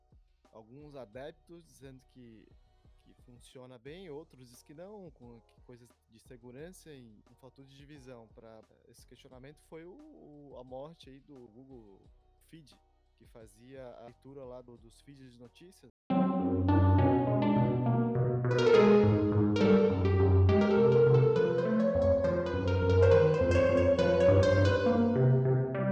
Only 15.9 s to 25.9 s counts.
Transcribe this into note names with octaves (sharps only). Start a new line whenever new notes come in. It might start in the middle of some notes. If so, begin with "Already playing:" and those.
F#3 C4
F#2
F#2 D4
B2 C#4
G#3
D4
B2
A#3
B2
B2
B4
A#4
A4
G#3 G#4
G#2
G#2
A#4
G3 A4
F#2
G4
F#2
G#3 G4
A#4
A4
C3
A#4
C3
A4
F3 B4
C5
A3
C#5
F2
C#5
F3 C5
B4
F#2
A#4
F#2
A#4
C5
D#3 B4
C5
F2
C5
C#5
F2
C#5
F3 B4
C#5
G2
C5
G2
B4
A#3
C3
C3
G3